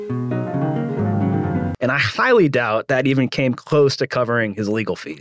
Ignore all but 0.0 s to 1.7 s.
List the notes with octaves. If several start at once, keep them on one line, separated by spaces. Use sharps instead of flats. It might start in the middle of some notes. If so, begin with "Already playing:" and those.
Already playing: G#3
B2
F#3 D#4
F3
C#3
D#3
A#3
G#3
G#2 F#3
F3
D#3
C#3 F#3
D#3
F#2 F3
B3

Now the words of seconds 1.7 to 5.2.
And I highly doubt that even came close to covering his legal fees.